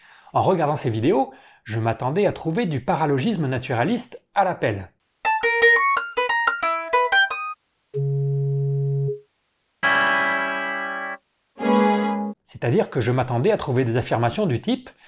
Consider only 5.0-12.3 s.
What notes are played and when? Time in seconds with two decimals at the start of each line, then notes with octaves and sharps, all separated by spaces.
5.25 A5
5.43 A#4
5.62 A#4
5.76 C#6
5.97 F6
6.17 B4
6.29 A#5
6.47 F6
6.63 E4
6.93 B4
7.12 G5
7.30 D#6
7.95 C#3
9.83 G3 C#4 E4
11.61 G#3 A#3 C#4 G#4 B4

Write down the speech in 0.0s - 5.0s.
En regardant ces vidéos, je m'attendais à trouver du paralogisme naturaliste à l'appel.